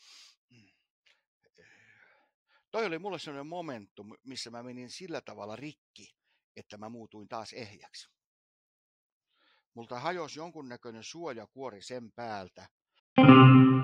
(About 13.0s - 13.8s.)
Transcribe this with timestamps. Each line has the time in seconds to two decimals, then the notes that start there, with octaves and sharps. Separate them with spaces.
13.18 C4
13.23 C#3
13.29 C3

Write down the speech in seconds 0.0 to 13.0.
Mm. Toi oli mulle sellainen momentum, missä mä menin sillä tavalla rikki, että mä muutuin taas ehjäksi. Multa hajosi jonkunnäköinen suojakuori sen päältä,